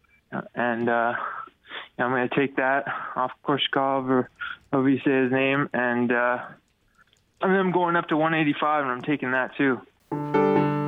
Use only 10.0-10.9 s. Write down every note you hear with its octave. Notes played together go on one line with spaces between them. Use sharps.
D3
G3 D4 A4
D3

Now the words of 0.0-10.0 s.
And, uh, I'm going to take that off Koreshkov or however you say his name. And, uh, and I'm going up to 185 and I'm taking that too.